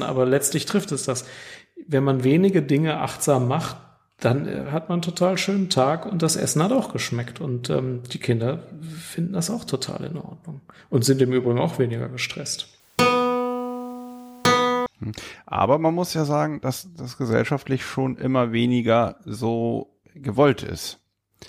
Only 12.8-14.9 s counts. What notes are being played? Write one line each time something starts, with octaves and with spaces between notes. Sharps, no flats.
B3
B3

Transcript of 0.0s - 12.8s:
aber letztlich trifft es das. Wenn man wenige Dinge achtsam macht, dann äh, hat man einen total schönen Tag und das Essen hat auch geschmeckt. Und ähm, die Kinder finden das auch total in Ordnung und sind im Übrigen auch weniger gestresst.